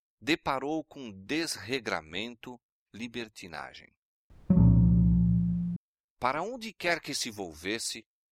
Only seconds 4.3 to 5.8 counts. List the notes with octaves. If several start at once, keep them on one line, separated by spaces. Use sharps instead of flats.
F#3
C2 A#2 F3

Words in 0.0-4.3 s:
deparou com desregramento, libertinagem.